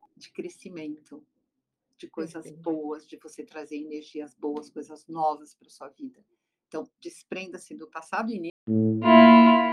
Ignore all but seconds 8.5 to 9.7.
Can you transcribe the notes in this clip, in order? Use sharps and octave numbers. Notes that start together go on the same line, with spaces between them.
A2
A#3 E4 F4